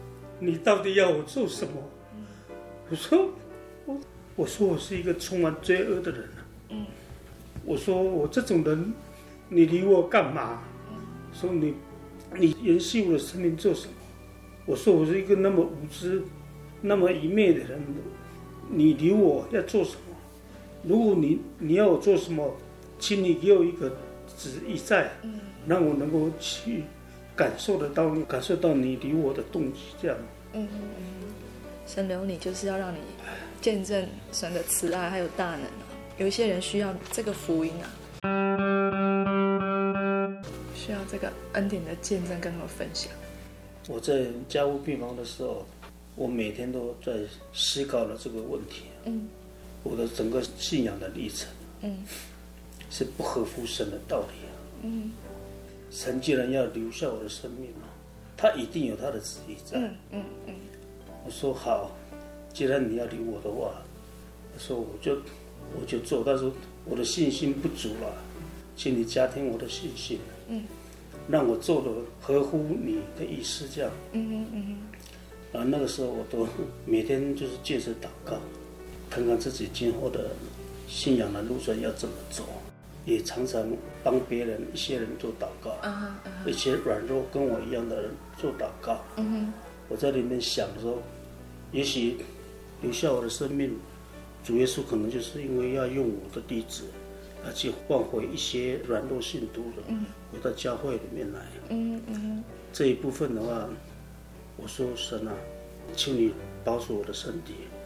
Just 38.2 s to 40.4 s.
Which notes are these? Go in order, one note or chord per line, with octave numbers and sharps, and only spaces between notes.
G3
G3
G3
G3
G3
G3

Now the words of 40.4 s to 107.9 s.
需要这个恩典的见证跟他们分享。我在家务病房的时候，我每天都在思考了这个问题。嗯，我的整个信仰的历程，嗯，是不合乎神的道理啊。嗯，神既然要留下我的生命嘛，他一定有他的旨意在。嗯嗯嗯。我说好，既然你要留我的话，我说我就我就做，但是我的信心不足了，请你加添我的信心，嗯，让我做的合乎你的意思，这样，嗯嗯嗯。啊，那个时候我都每天就是借着祷告，看看自己今后的信仰的路程要怎么走，也常常帮别人一些人做祷告，啊啊、一些软弱跟我一样的人做祷告。嗯哼，我在里面想说，也许留下我的生命，主耶稣可能就是因为要用我的弟子，而去换回一些软弱信徒的，回到教会里面来。嗯嗯，这一部分的话。我说神啊，请你保守我的身体，